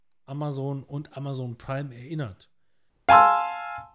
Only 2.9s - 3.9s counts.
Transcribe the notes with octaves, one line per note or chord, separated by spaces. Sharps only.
F5 G#5 A5 C6 E6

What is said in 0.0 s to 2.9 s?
Amazon und Amazon Prime erinnert.